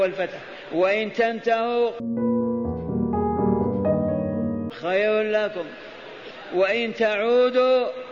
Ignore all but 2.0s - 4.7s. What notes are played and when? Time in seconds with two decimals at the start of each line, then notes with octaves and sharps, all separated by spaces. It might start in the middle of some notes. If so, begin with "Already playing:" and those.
Already playing: A#2 A#3 C#5
2.16 A#2 B4
2.41 A#3
2.64 E2
2.88 B2 G3 A#3
3.12 E2 G#4
3.36 B2 G3 A#3
3.60 G2 B4
3.85 D#3 A#3 D#5
4.08 G2 C#5
4.33 D#3 A#3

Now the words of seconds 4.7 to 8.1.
خير لكم وإن تعودوا